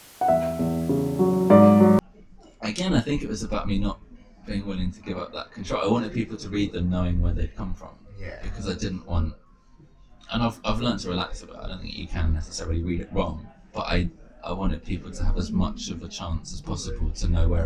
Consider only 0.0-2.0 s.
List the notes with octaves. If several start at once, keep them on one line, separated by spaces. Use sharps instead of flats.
F#5
E2 E5
E2
C#3
F#3
G#2 D5
F#3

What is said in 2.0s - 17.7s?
again I think it was about me not being willing to give up that control I wanted people to read them knowing where they'd come from Yeah. because I didn't want, and I've, I've learned to relax about it. I don't think you can necessarily read it wrong, but I, I wanted people to have as much of a chance as possible to know where